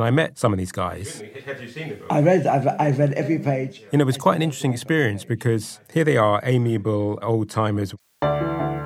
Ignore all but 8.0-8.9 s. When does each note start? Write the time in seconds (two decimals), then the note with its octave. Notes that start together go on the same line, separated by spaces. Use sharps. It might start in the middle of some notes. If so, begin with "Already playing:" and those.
8.22 D2 D5
8.41 E3
8.60 D2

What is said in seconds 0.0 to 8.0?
And I met some of these guys. Have you seen the book? I read, I've, I've read every page. You know, it was quite an interesting experience because here they are, amiable old timers.